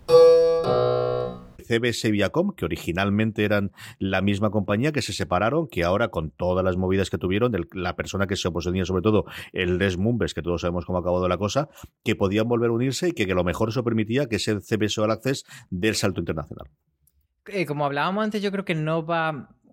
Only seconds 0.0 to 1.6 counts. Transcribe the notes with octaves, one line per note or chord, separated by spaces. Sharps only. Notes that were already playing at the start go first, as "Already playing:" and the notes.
E3
B1